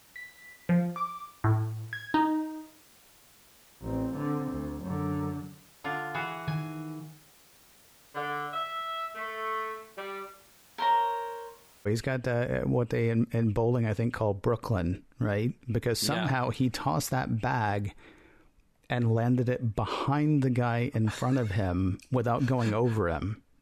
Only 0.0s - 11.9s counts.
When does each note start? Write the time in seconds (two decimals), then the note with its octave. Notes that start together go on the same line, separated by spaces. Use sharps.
0.16 B6
0.69 F3
0.96 D6
1.44 A2
1.93 G#6
2.14 D#4
3.81 A1 C4
4.15 D3 C4
4.52 D2
4.82 F#2 D3
5.84 D3 F4
6.14 E3 F#4 G#4
6.48 D#3 G#5
8.15 D3
8.53 E5
9.15 A3
9.96 G3
10.78 A#4 C5 C#5 A#5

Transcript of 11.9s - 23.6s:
He's got uh, what they in, in bowling I think call Brooklyn, right? Because Yeah. somehow he tossed that bag and landed it behind the guy in front of him without going over him.